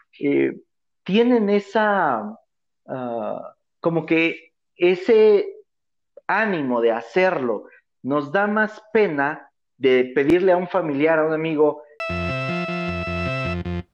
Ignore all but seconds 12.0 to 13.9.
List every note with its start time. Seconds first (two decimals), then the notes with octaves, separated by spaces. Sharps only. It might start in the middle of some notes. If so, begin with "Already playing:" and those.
Already playing: E5
12.09 F2
12.29 C3
12.48 F3
12.68 F3
12.88 F2
13.07 F2
13.26 C3
13.45 F2
13.65 F2